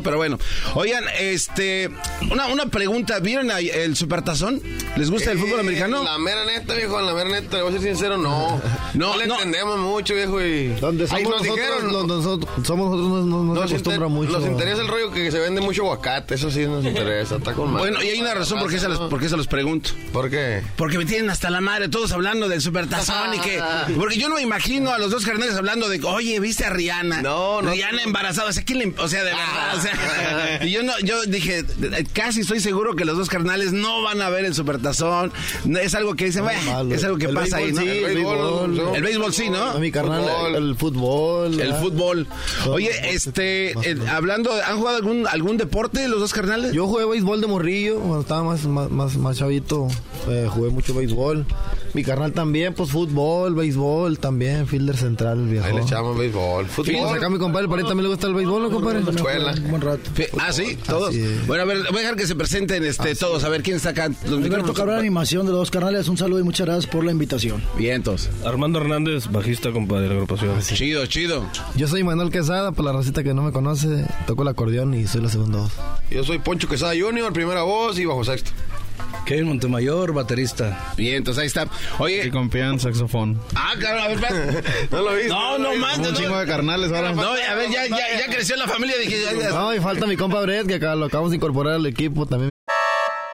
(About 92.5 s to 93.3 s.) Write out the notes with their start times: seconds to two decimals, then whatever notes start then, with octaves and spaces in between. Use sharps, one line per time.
92.68 C#5 D5 E5 A5 A#5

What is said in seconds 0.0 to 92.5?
Pero bueno, oigan, este, una, una pregunta, ¿vieron ahí el supertazón? ¿Les gusta el fútbol Eh, americano? La mera neta, viejo, la mera neta, le voy a ser sincero, no. No, No, le no. entendemos mucho, viejo, y... Donde Ahí somos nos nosotros, dijeron, donde nosotros, somos nosotros no, no- no nos, acostumbra inter- mucho. nos interesa el rollo que se vende mucho aguacate, eso sí nos interesa, está con madre. Bueno, y hay una razón por qué se los, por qué se los pregunto. ¿Por qué? Porque me tienen hasta la madre todos hablando del supertazón y que... Porque yo no me imagino a los dos carnales hablando de, oye, ¿viste a Rihanna? No, no. Rihanna embarazada, o sea, ¿quién le- O sea, de verdad, o sea... Y yo no, yo dije, casi estoy seguro que los dos carnales no van a ver el supertazón. Es algo que dicen, No, "Bueno, malo. es algo que El pasa ahí, béisbol, ¿no? sí, El el béisbol, béisbol. no. El béisbol sí, ¿no? Mi carnal, Fútbol. el fútbol. El fútbol. Oye, este, eh, hablando, ¿han jugado algún, algún deporte los dos carnales? Yo jugué béisbol de morrillo, cuando estaba más, más, más, más chavito, eh, jugué mucho béisbol. Mi carnal también, pues fútbol, béisbol también, fielder central, viejo. Ahí le echamos béisbol. Fútbol. acá mi compadre, para él también le gusta el béisbol, ¿no, compadre? escuela. Un buen rato. Ah, sí, todos. Bueno, a ver, voy a dejar que se presenten este, todos, a ver quién está acá. Alberto. Cabral, animación de los dos canales. Un saludo y muchas gracias por la invitación. Bien, entonces. Armando Hernández, bajista, compadre, de la agrupación. Chido, chido. Yo soy Manuel Quesada, por la racita que no me conoce, toco el acordeón y soy la segunda voz. Yo soy Poncho Quesada Junior, primera voz y bajo sexto. Kevin Montemayor, baterista. Bien, entonces ahí está. Oye, Confian, saxofón. ah, cabrón, a ver, espérate. ¿No lo viste? No, no lo más. Un chingo de carnales ahora. no, a ver, ya, ya, ya creció la familia. Dije, ya, ya. No, y falta mi compa Brett, que acá lo acabamos de incorporar al equipo, también